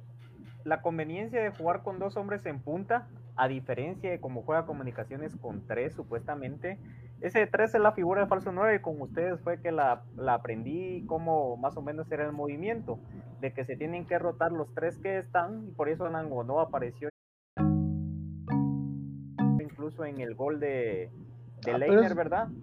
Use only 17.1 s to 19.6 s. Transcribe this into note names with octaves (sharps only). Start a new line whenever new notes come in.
F2 D#3 G#3 D#4
C#3 G#3 C#4
C#3 G#3 C#4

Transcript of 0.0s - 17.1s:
la conveniencia de jugar con dos hombres en punta, a diferencia de cómo juega comunicaciones con tres, supuestamente, ese tres es la figura de falso 9 y con ustedes fue que la, aprendí cómo más o menos era el movimiento, de que se tienen que rotar los tres que están, y por eso no apareció